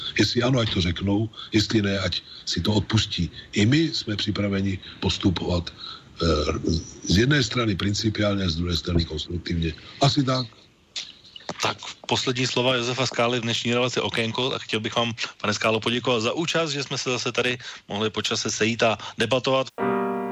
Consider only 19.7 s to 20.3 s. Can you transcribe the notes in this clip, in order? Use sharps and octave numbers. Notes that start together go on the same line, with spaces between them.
B2 G3 A#3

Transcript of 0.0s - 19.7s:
Jestli ano, ať to řeknou, jestli ne, ať si to odpustí. I my jsme připraveni postupovat eh, z jedné strany principiálně a z druhé strany konstruktivně. Asi tak. Tak poslední slova Josefa Skály v dnešní relaci Okénko a chtěl bych vám, pane Skálo, poděkovat za účast, že jsme se zase tady mohli počase sejít a debatovat.